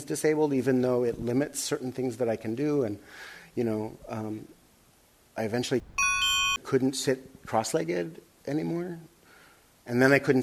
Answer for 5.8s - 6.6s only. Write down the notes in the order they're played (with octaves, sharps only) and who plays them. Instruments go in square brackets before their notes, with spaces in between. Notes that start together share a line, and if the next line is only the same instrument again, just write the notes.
[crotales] C#6 F#6 D#7
G7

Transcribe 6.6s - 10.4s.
couldn't sit cross legged anymore. And then I couldn't